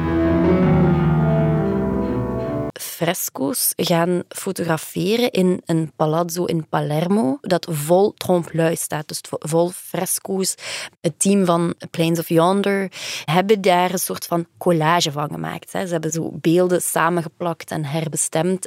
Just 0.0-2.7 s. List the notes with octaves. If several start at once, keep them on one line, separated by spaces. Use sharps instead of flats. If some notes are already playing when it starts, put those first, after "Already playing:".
Already playing: E2
E3
F2
F#3
D#2
F3
D#2
A3
A2
G3
C2
B3
B2
A3
D3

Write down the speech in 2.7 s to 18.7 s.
fresco's gaan fotograferen in een palazzo in Palermo dat vol trompe-l'œil staat, dus vo- vol fresco's. Het team van Plains of Yonder hebben daar een soort van collage van gemaakt. hè. Ze hebben zo beelden samengeplakt en herbestemd